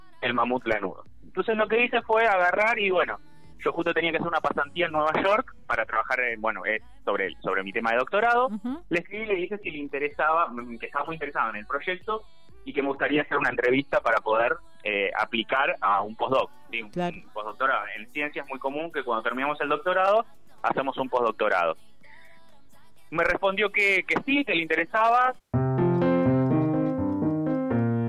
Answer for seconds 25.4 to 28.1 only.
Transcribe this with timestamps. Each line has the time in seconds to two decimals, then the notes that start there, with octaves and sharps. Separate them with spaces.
25.54 C3
25.78 F3
26.02 C4
26.26 C3
26.51 D#3
26.73 C4
26.98 G2
27.22 D#3
27.46 C4
27.71 A#2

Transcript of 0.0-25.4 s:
el mamut lanudo. Entonces lo que hice fue agarrar y bueno, yo justo tenía que hacer una pasantía en Nueva York para trabajar en, bueno, sobre, sobre mi tema de doctorado. Le escribí y le dije si le interesaba, que estaba muy interesado en el proyecto y que me gustaría hacer una entrevista para poder eh, aplicar a un postdoc. Un, postdoctorado. En ciencia es muy común que cuando terminamos el doctorado hacemos un postdoctorado. Me respondió que, que sí, que le interesaba.